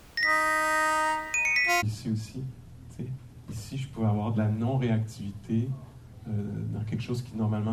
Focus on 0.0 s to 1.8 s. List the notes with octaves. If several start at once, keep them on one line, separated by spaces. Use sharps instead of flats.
A#6
D#4 B6
D#7
C#7
B6
F4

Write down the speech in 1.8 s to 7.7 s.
ici aussi. Ici, je pouvais avoir de la non-réactivité euh, dans quelque chose qui normalement